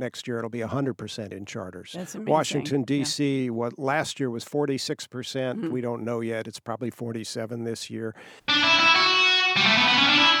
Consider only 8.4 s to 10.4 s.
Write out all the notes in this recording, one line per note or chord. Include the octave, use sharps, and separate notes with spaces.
D4
E4
E4
F#4
G3
A3
B3
B3
C#4
D4
E4